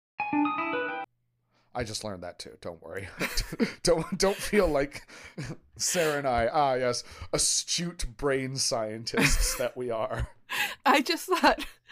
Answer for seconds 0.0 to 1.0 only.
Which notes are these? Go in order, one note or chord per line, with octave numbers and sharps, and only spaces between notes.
G#5
D4
D#6
E4
B4
G5